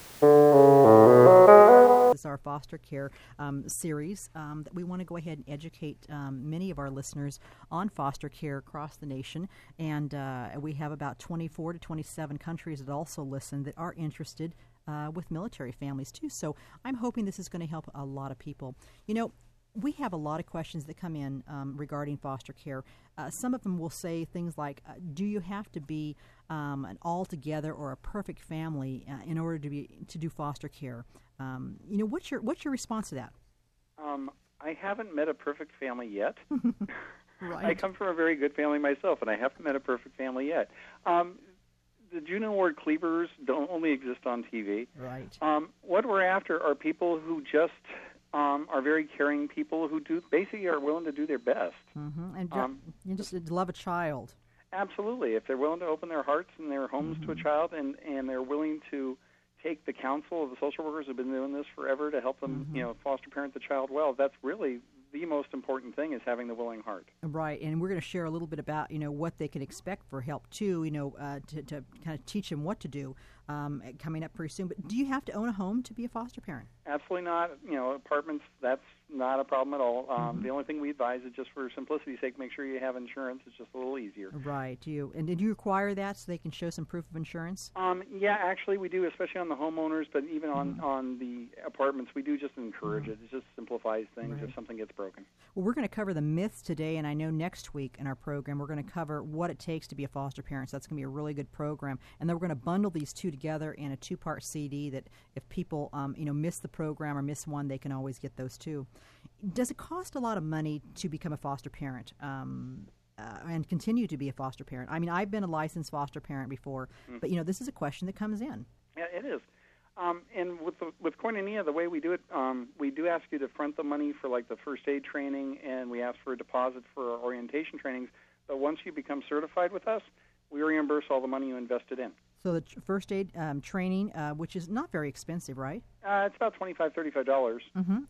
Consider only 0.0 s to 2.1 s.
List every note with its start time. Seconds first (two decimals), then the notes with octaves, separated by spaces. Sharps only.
0.22 D3
0.53 C#3
0.85 A2
1.06 B2
1.26 F#3
1.48 G#3
1.69 B3
1.89 B3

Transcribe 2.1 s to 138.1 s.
it's our foster care um, series um, that we want to go ahead and educate um, many of our listeners on foster care across the nation. And uh, we have about 24 to 27 countries that also listen that are interested uh, with military families too. So I'm hoping this is going to help a lot of people. You know, we have a lot of questions that come in um, regarding foster care. Uh, some of them will say things like, uh, "Do you have to be um, an together or a perfect family uh, in order to be to do foster care?" Um, you know, what's your what's your response to that? Um, I haven't met a perfect family yet. right. I come from a very good family myself, and I haven't met a perfect family yet. Um, the June and Ward Cleavers don't only exist on TV. Right. Um, what we're after are people who just um, are very caring people who do basically are willing to do their best. Mm-hmm. And ju- Um, you just love a child. Absolutely, if they're willing to open their hearts and their homes to a child, and and they're willing to take the counsel of the social workers who've been doing this forever to help them, you know, foster parent the child well. That's really the most important thing is having the willing heart. Right, and we're going to share a little bit about you know what they can expect for help too. You know, uh, to, to kind of teach them what to do um, coming up pretty soon. But do you have to own a home to be a foster parent? Absolutely not. You know, apartments. That's not a problem at all. Um, The only thing we advise is just for simplicity's sake, make sure you have insurance. It's just a little easier. Right. Do you and did you require that so they can show some proof of insurance? Um, yeah, actually, we do, especially on the homeowners, but even on on the apartments, we do just encourage it. It just simplifies things Right. if something gets broken. Well, we're going to cover the myths today, and I know next week in our program we're going to cover what it takes to be a foster parent. So that's going to be a really good program, and then we're going to bundle these two together in a two-part CD. That if people, um, you know, miss the program or miss one, they can always get those two. Does it cost a lot of money to become a foster parent? Um, uh, and continue to be a foster parent. I mean, I've been a licensed foster parent before, but you know, this is a question that comes in. Yeah, it is. Um, and with the, with Koinonia, the way we do it, um, we do ask you to front the money for like the first aid training, and we ask for a deposit for our orientation trainings. But once you become certified with us, we reimburse all the money you invested in. So the first aid um, training, uh, which is not very expensive, right? Uh, it's about twenty five, thirty five dollars. Mm-hmm.